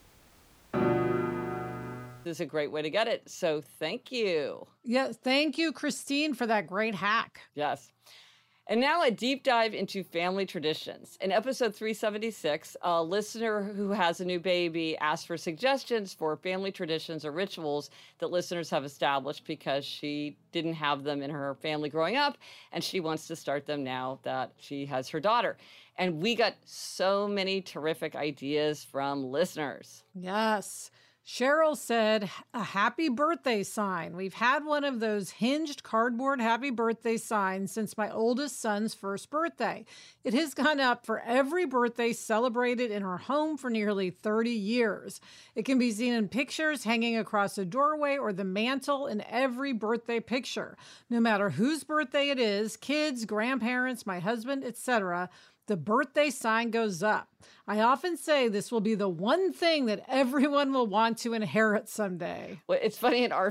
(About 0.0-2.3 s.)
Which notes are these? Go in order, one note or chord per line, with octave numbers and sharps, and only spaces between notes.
D2 B2 F3 D5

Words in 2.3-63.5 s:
is a great way to get it. So, thank you. Yes. Thank you, Christine, for that great hack. Yes. And now a deep dive into family traditions. In episode 376, a listener who has a new baby asked for suggestions for family traditions or rituals that listeners have established because she didn't have them in her family growing up and she wants to start them now that she has her daughter. And we got so many terrific ideas from listeners. Yes. Cheryl said, a happy birthday sign. We've had one of those hinged cardboard happy birthday signs since my oldest son's first birthday. It has gone up for every birthday celebrated in our home for nearly 30 years. It can be seen in pictures hanging across a doorway or the mantle in every birthday picture. No matter whose birthday it is, kids, grandparents, my husband, etc., the birthday sign goes up. I often say this will be the one thing that everyone will want to inherit someday. Well, it's funny in our